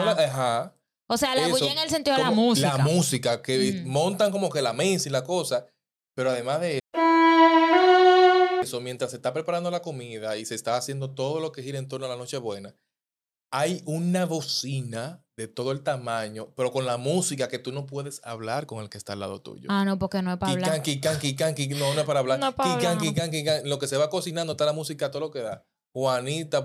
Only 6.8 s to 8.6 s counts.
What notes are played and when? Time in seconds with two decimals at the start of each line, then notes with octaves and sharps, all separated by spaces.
6.96 E4
7.73 F#4